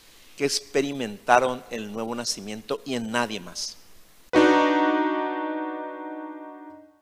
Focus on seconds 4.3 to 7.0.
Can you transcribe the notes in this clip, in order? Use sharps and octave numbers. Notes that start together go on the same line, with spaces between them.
D4 D#4 F#4 B4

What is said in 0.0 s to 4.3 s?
que experimentaron el nuevo nacimiento y en nadie más.